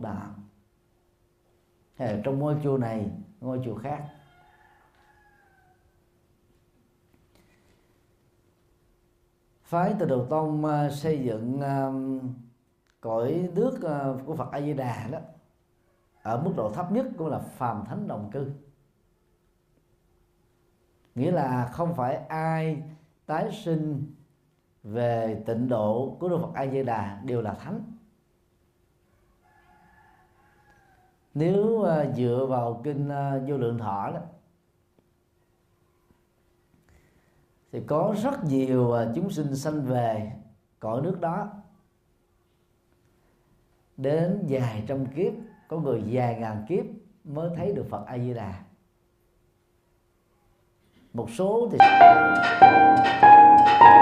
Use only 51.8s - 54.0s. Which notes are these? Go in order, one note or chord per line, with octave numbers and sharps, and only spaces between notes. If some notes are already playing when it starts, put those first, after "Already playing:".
Already playing: G5
F5
G5
G#5
A#5
G#5